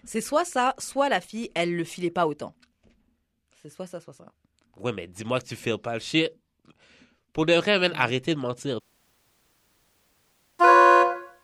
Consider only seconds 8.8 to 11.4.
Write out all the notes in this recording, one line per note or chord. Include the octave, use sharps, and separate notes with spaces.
F4 B4 C#5